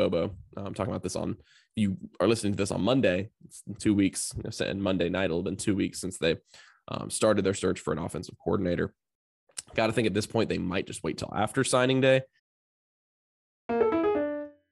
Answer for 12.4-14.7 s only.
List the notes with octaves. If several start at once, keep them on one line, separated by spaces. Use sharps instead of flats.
A#3
A4
E4
G#4
D4